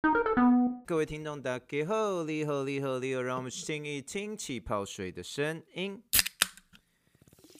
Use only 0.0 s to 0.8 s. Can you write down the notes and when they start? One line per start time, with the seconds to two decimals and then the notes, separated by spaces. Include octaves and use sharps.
0.04 D#4
0.15 A#4
0.26 A4
0.37 B3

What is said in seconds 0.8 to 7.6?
各位听众，大家好，你好，你好，你好，让我们听一听气泡水的声音。